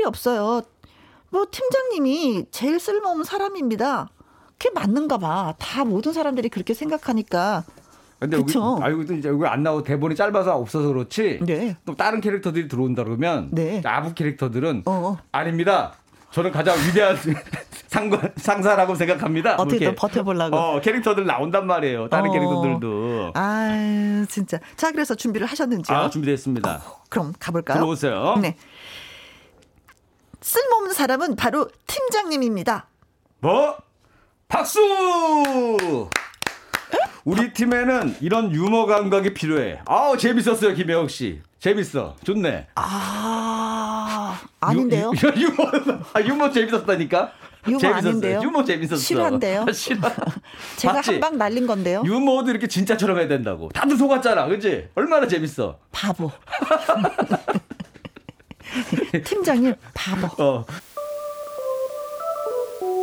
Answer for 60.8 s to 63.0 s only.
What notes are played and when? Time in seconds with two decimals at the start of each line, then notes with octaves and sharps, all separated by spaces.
60.97 D5
61.47 D5
61.58 C5
61.90 D5
62.20 E5
62.36 D5
62.46 A4
62.51 B4
62.81 F#4